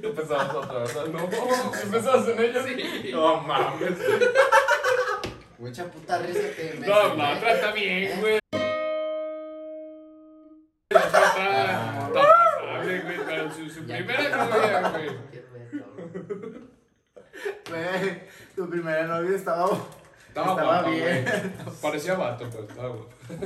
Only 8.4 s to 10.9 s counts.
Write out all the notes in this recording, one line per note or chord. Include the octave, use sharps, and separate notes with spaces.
D#4 C5 D#5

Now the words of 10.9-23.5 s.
La otra está, está pasable, güey. Pero su, primera novia, güey. Qué reto. Güey, tu primera novia estaba, Estaba, Estaba guapa, bien. güey. Parecía vato, pero estaba guapo.